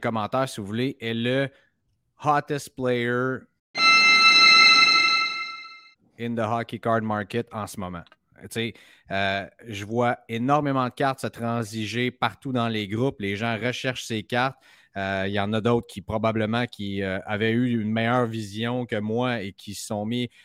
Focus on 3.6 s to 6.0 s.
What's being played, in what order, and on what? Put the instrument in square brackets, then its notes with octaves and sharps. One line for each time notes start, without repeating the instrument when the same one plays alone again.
[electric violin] E6 C7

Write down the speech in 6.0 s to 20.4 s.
in the hockey card market en ce moment. Euh, je vois énormément de cartes se transiger partout dans les groupes. Les gens recherchent ces cartes. Euh, il y en a d'autres qui probablement qui euh, avaient eu une meilleure vision que moi et qui se sont mis